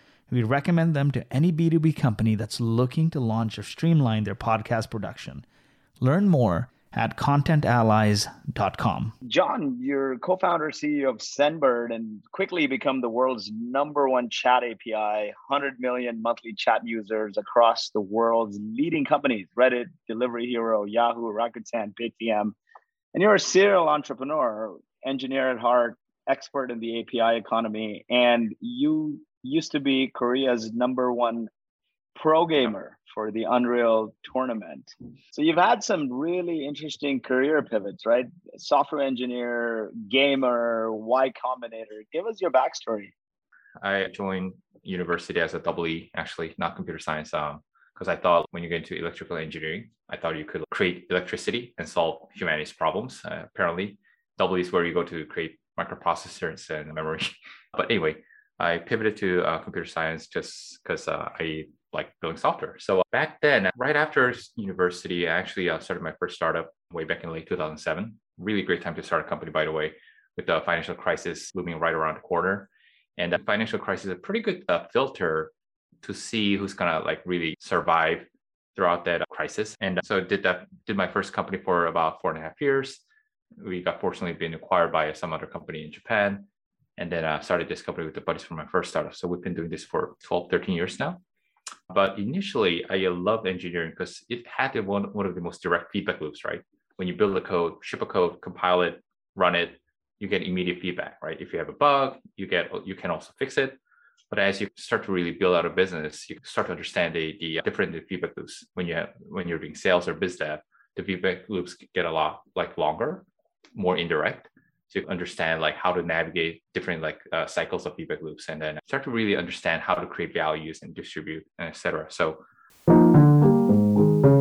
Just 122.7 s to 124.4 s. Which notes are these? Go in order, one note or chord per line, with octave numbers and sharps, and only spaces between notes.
F3 A#3 D#4
D3
G3 A#3
G#2
D#3 G#3
C#3